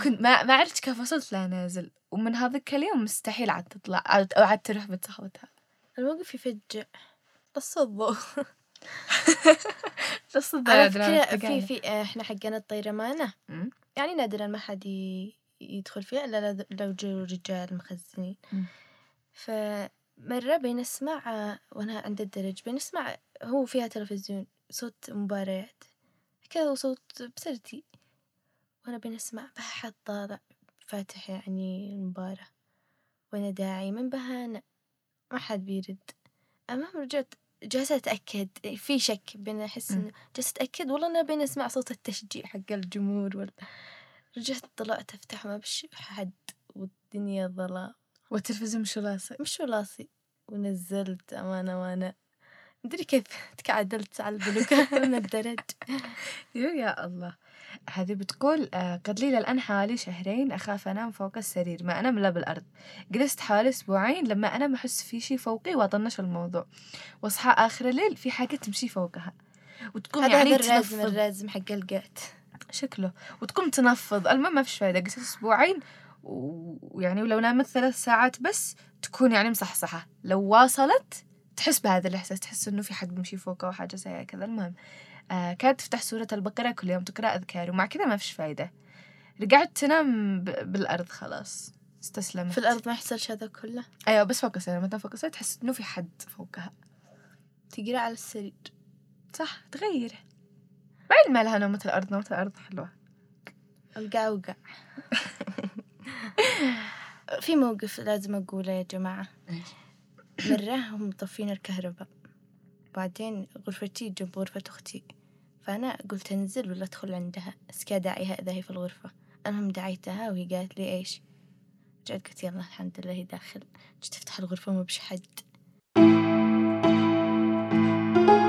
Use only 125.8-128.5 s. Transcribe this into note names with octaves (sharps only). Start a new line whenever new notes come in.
A2 E3 E4
A2 E3 E4
A2 E3
F4
G#4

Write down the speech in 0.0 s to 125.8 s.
كنت ما ما عرفت كيف وصلت لا نازل. ومن هذاك اليوم مستحيل عاد تطلع عاد تروح بيت صاحبتها الموقف يفجع. الصبو عندنا فكرة في. في إحنا حقنا الطيرمانة مم. يعني نادرا ما حد يدخل فيها إلا لو- جو رجال مخزنين. فمرة بنسمع وأنا عند الدرج بنسمع هو فيها تلفزيون صوت مباريات. كذا وصوت بسرتي. وأنا بنسمع بحد طالع فاتح يعني المباراة. وأنا داعي من بهانا ما حد بيرد. المهم رجعت جالسة أتأكد في شك بين أحس مم. إنه جالسة أتأكد والله أنا بين أسمع صوت التشجيع حق الجمهور ولا رجعت طلعت أفتح ما بش حد والدنيا ظلام والتلفزيون شو لاصق مش راسي ونزلت أمانة وأنا مدري كيف تكعدلت على البلوكة من الدرج يو يا الله. هذه بتقول آه، قد لي الآن حوالي شهرين أخاف أنام فوق السرير. ما أنام إلا بالأرض. جلست حوالي أسبوعين لما أنا أحس في شي فوقي وأطنش الموضوع. وأصحى آخر الليل في حاجة تمشي فوقها. وتقوم هذا يعني الرازم الرازم حق القات شكله. وتقوم تنفض. المهم ما فيش فايدة. جلست أسبوعين ويعني ولو نامت ثلاث ساعات بس تكون يعني مصحصحة. لو واصلت تحس بهذا الإحساس تحس إنه في حد بيمشي فوقها أو حاجة زي كذا. المهم آه كانت تفتح سورة البقرة كل يوم تقرأ أذكار ومع كذا ما فيش فايدة. رجعت تنام بالأرض خلاص استسلمت. في الأرض ما يحصلش هذا كله؟ أيوة بس فوق السرير تنام فوق السرير تحس إنه في حد فوقها. تقرأ على السرير. صح تغير. بعد ما لها نومة الأرض نومة الأرض حلوة. القع وقع في موقف لازم أقوله يا جماعة. مرة هم مطفين الكهرباء. بعدين غرفتي جنب غرفة أختي. فأنا قلت أنزل ولا أدخل عندها. بس كان داعيها إذا هي في الغرفة. المهم دعيتها وهي قالت لي إيش؟ رجعت قلت يلا الحمد لله هي داخل. جيت أفتح الغرفة ما بش حد.